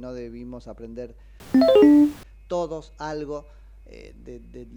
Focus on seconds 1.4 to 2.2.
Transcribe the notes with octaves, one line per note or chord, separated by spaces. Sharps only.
C4
E5
C5
G#4
D4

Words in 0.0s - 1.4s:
no debimos aprender